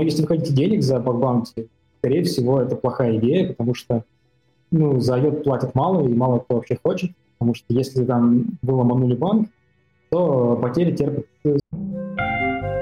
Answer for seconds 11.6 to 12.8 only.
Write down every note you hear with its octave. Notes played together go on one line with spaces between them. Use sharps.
E3 G3 G#3
C5
F1 A2 C#3 F5 G5
C4 G4
G1 C5